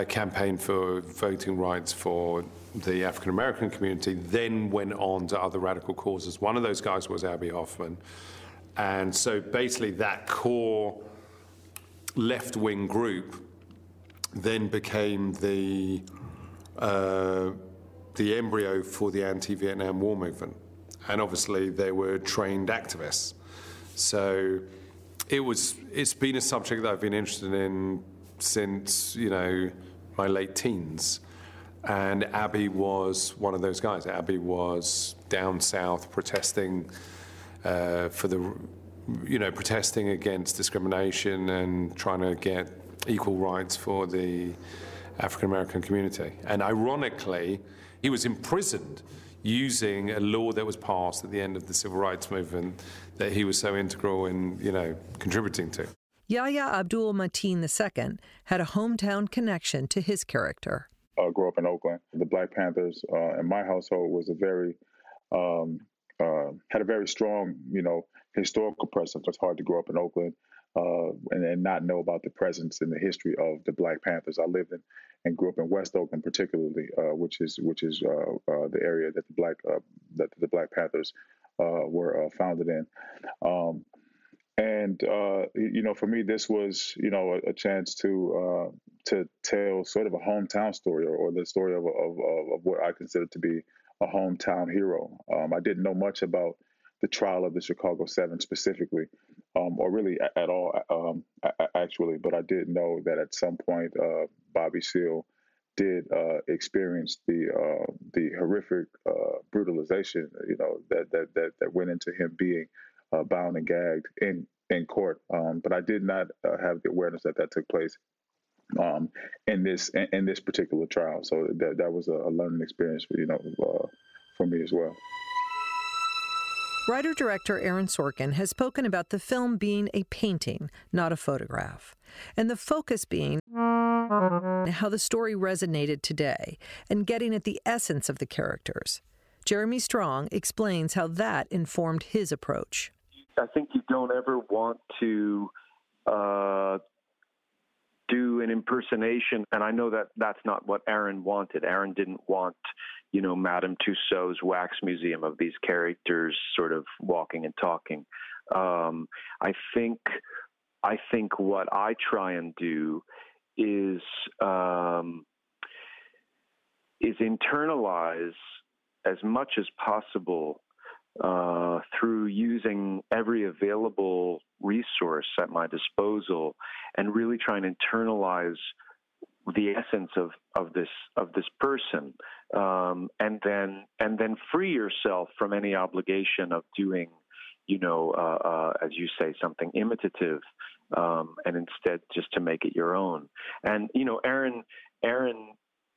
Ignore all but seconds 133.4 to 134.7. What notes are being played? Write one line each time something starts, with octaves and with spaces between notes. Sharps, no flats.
A#3
G#3
F#3
F3
F#3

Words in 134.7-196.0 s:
how the story resonated today and getting at the essence of the characters. Jeremy Strong explains how that informed his approach. I think you don't ever want to uh, do an impersonation. And I know that that's not what Aaron wanted. Aaron didn't want, you know, Madame Tussauds wax museum of these characters sort of walking and talking. Um, I think, I think what I try and do is um, is internalize as much as possible uh, through using every available resource at my disposal and really try and internalize the essence of, of this of this person um, and then and then free yourself from any obligation of doing you know uh, uh, as you say something imitative um, and instead just to make it your own. And you know Aaron Aaron